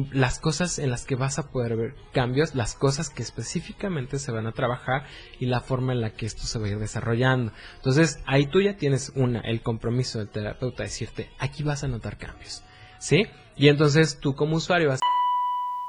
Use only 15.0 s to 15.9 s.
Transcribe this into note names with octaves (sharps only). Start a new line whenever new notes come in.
B5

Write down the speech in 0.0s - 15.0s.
las cosas en las que vas a poder ver cambios, las cosas que específicamente se van a trabajar y la forma en la que esto se va a ir desarrollando. Entonces, ahí tú ya tienes una, el compromiso del terapeuta, decirte, aquí vas a notar cambios. ¿Sí? Y entonces tú como usuario vas